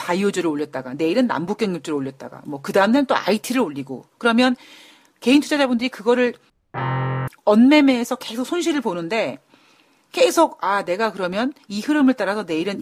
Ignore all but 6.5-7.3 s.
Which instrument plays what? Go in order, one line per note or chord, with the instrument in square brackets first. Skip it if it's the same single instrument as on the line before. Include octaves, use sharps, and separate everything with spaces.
[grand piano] F1 F2 C3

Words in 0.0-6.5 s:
바이오주를 올렸다가 내일은 남북경협주를 올렸다가 뭐그 다음날 또 IT를 올리고 그러면 개인 투자자분들이 그거를